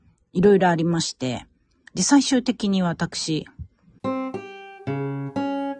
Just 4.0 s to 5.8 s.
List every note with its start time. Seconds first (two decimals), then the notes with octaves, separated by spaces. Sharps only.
4.04 C4
4.34 G4
4.87 C#3
5.36 C#4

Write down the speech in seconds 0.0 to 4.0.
いろいろありまして、で、最終的に私、